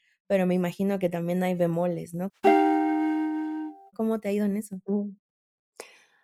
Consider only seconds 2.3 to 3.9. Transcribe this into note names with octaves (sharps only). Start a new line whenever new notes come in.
D#4 G4 F5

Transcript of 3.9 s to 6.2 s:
¿Cómo te ha ido en eso? Mm.